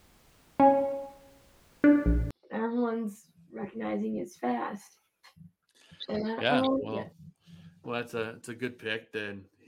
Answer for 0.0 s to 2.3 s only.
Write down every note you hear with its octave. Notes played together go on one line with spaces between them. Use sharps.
C#4
D4
A#1